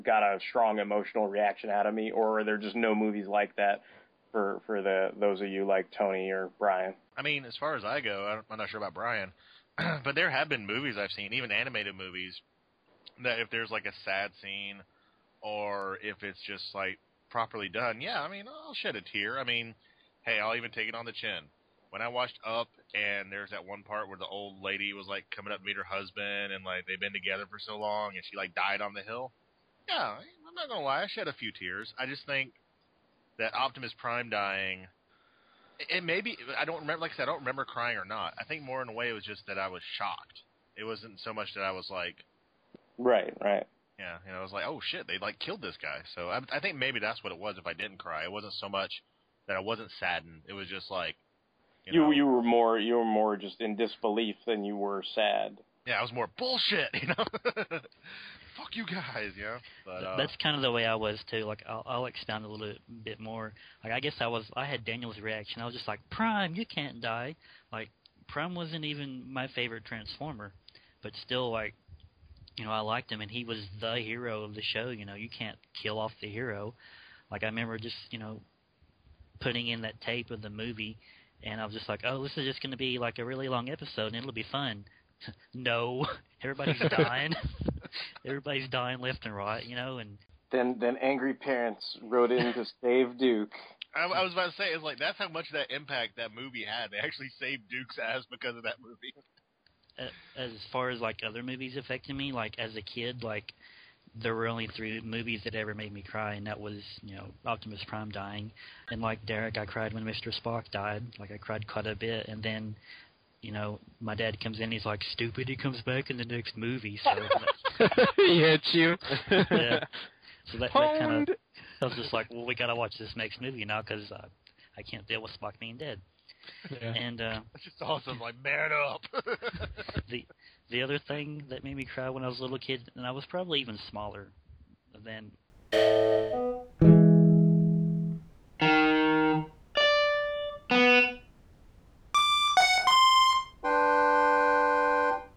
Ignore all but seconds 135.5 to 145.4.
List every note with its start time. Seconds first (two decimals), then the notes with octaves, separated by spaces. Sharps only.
135.73 A2 D#5
136.33 B3
136.81 E3 G#3
138.62 D#3
139.77 D5
140.71 B3
142.14 D6
142.57 F#5
142.87 C6
143.64 D4 B4 G5 C6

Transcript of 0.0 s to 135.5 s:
got a strong emotional reaction out of me, or are there just no movies like that for for the those of you like Tony or Brian? I mean, as far as I go, I'm not sure about Brian, but there have been movies I've seen, even animated movies, that if there's like a sad scene, or if it's just like properly done, yeah, I mean, I'll shed a tear. I mean, hey, I'll even take it on the chin when I watched Up and there's that one part where the old lady was like coming up to meet her husband and like they've been together for so long and she like died on the hill. Yeah, I'm not gonna lie, I shed a few tears. I just think that Optimus Prime dying it maybe I don't remember like I said, I don't remember crying or not. I think more in a way it was just that I was shocked. It wasn't so much that I was like Right, right. Yeah, you know, I was like, oh shit, they like killed this guy. So I, I think maybe that's what it was. If I didn't cry, it wasn't so much that I wasn't saddened. It was just like, you know? you, you were more you were more just in disbelief than you were sad. Yeah, I was more bullshit, you know. Fuck you guys, yeah. But, uh, That's kind of the way I was too. Like I'll, I'll expound a little bit more. Like I guess I was I had Daniel's reaction. I was just like, Prime, you can't die. Like Prime wasn't even my favorite Transformer, but still like you know, I liked him and he was the hero of the show, you know, you can't kill off the hero. Like I remember just, you know, putting in that tape of the movie and I was just like, oh, this is just going to be like a really long episode, and it'll be fun. no, everybody's dying. everybody's dying left and right, you know, and then then angry parents wrote in to save Duke. I, I was about to say, it's like that's how much that impact that movie had. They actually saved Duke's ass because of that movie. As far as like other movies affecting me, like as a kid, like there were only three movies that ever made me cry, and that was you know Optimus Prime dying, and like Derek, I cried when Mr. Spock died. Like I cried quite a bit, and then you know my dad comes in, he's like, "Stupid, he comes back in the next movie." So he hits you. yeah. So that, that kind of I was just like, well, we gotta watch this next movie now because uh, I can't deal with Spock being dead. Yeah. And uh That's just awesome, like man up. the the other thing that made me cry when I was a little kid, and I was probably even smaller than